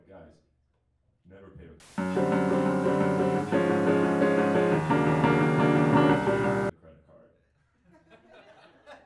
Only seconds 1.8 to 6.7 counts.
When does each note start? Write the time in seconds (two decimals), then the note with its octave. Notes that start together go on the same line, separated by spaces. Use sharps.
1.98 F#2
2.15 D3 G3 C4
2.32 F#2
2.49 D3 G3 C4
2.66 F#2
2.84 D3 G3 C4
3.01 F#2
3.18 D3 G3 C4
3.35 G#2
3.52 F3 G#3 C#4
3.69 G#2
3.86 F3 G#3 C#4
4.03 G#2
4.21 F3 G#3 C#4
4.38 G#2
4.55 F3 G#3 C#4
4.72 D#2
4.90 C#3 F#3 A#3 D4
5.07 D#2
5.24 C#3 F#3 A#3 D4
5.41 D#2
5.58 C#3 F#3 A#3 D4
5.75 D#2
5.93 C#3 F#3 A#3 D4
6.09 C2
6.26 A#2 G3
6.44 C2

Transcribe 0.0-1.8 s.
guys, never pay with